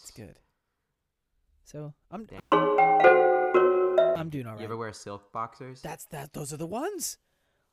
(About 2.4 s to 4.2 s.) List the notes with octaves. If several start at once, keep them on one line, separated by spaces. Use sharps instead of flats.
D#4 G#4 C#5 C6
G5
F5
F#4 A4 C5 F#5
F#4 A#4 C#5
E5